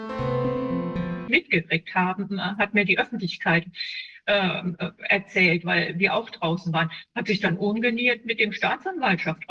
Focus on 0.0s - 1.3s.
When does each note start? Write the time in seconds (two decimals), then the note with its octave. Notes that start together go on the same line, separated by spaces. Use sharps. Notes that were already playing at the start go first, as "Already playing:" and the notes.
Already playing: A3
0.09 C4
0.18 C3 B3
0.44 C4
0.70 F3
0.95 F3